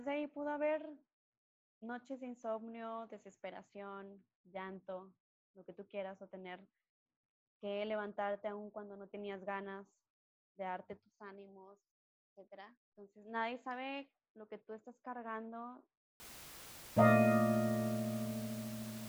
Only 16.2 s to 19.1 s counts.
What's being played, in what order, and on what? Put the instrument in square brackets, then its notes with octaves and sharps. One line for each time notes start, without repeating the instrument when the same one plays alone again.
[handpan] A#2 A3 D5 D#5 F5